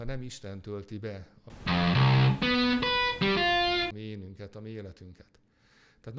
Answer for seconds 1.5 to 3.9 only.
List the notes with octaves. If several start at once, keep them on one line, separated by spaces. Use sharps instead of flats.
F2
C2
B3
B4
G3
F4